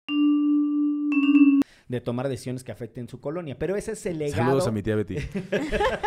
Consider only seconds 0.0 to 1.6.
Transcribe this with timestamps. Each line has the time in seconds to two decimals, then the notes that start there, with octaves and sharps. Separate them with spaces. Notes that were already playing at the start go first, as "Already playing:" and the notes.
0.09 D4
1.12 C#4
1.23 D4
1.35 C#4